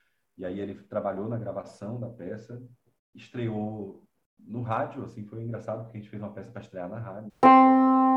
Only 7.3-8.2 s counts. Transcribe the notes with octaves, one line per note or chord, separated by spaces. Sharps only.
C4 C6